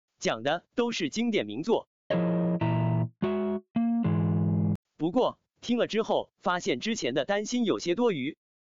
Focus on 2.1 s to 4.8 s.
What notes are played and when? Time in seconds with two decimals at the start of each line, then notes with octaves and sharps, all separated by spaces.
2.11 F3 E4 G#4 A#4 C#5 D#5
2.61 A#2 E3 E4 E5 A#5
3.22 G#3 F#4 E5
3.76 A#3
4.04 G#2 E3 G#3